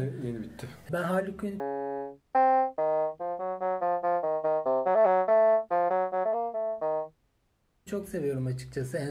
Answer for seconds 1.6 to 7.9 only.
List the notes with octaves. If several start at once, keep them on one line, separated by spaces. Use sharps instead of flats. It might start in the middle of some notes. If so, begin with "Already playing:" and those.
Already playing: C#3
C4
D#3
F3
F#3
F#3
F3
F3
D#3
D#3
C3
F#3
A3
F#3
A3
F3
F#3
F#3
A3
A#3
A3
D#3